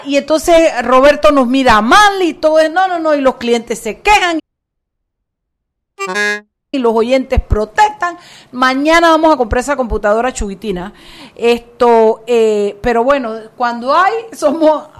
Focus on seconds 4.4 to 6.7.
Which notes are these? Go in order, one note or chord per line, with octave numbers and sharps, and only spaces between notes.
G4
F#3
G#3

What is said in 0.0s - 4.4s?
Y entonces Roberto nos mira mal y todo es, no, no, no, y los clientes se quejan